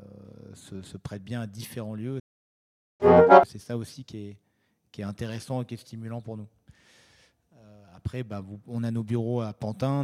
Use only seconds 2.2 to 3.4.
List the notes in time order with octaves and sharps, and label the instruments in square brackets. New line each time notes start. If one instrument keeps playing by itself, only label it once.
[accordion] F2 B2 [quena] G#4
[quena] A#4
[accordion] F#3 G3 C#4 [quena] F5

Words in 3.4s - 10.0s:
C'est ça aussi qui est, qui est intéressant et qui est stimulant pour nous. Après, bah, on a nos bureaux à Pantin.